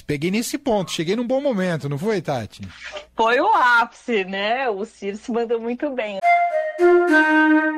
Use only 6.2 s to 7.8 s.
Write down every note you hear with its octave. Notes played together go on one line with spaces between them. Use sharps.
F5
D#5
F4
D#4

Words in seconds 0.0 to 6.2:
Peguei nesse ponto, cheguei num bom momento, não foi, Tati? Foi o ápice, né? O Circe mandou muito bem.